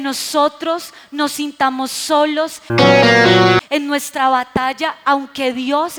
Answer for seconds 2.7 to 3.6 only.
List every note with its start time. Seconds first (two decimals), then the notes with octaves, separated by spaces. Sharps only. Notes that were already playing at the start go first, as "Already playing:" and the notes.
Already playing: A#2
2.79 F#3 B3 C#4
3.03 A#3
3.25 A#2 F#3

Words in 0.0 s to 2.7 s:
nosotros nos sintamos solos